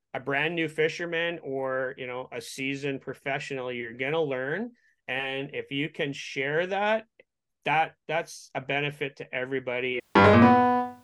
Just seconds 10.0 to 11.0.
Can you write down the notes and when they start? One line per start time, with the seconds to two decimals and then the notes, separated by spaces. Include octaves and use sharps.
10.15 G2
10.24 G#3
10.33 A#2
10.42 B3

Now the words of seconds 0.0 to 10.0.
a brand new fisherman or you know a seasoned professional you're going to learn. And if you can share that that that's a benefit to everybody.